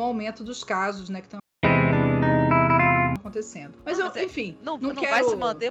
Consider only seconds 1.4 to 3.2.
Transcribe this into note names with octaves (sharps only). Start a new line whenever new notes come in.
E2 C3 E3 G#3 C4 E4
D4
D#4
E4
E4
F4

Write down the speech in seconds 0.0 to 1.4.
aumento dos casos né, que estão